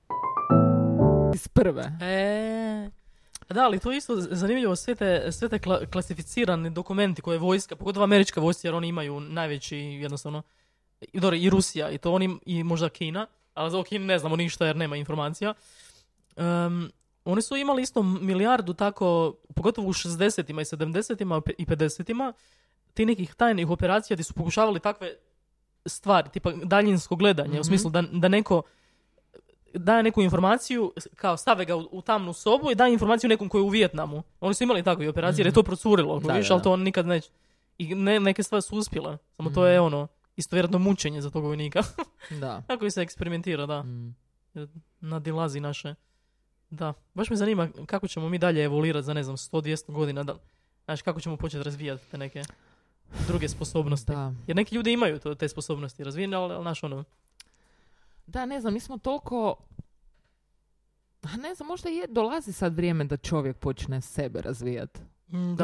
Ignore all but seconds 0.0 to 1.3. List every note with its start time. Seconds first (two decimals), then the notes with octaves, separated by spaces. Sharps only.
0.10 B5
0.23 C6
0.37 D6
0.50 A2 E3 B3 E6
0.98 D2 D3 G3 D4